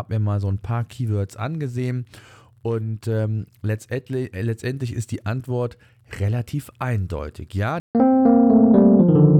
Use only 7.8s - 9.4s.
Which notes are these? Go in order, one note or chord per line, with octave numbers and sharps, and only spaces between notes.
A#3
C4
A#3
A3
G3
F3
D#3
D3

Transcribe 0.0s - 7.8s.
habe mir mal so ein paar Keywords angesehen. Und ähm, letztendlich, letztendlich ist die Antwort relativ eindeutig. Ja,